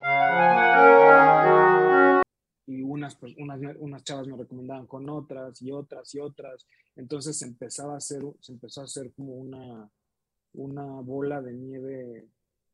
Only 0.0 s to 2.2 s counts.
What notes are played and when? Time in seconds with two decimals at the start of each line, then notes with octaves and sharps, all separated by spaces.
0.03 C#3 F5
0.20 F#5
0.27 F3
0.38 G#5
0.50 A#3
0.56 F#5
0.73 C#4 A#4
0.96 D#3
1.08 G#4
1.20 D#3
1.42 F#3 F#4
1.66 D#3
1.90 C#4